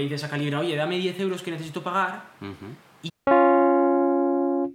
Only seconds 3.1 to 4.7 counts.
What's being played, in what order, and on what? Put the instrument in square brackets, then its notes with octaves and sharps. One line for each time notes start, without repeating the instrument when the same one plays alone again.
[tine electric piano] C#4 F4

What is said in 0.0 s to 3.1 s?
dices a Calibra, oye, dame 10 euros que necesito pagar y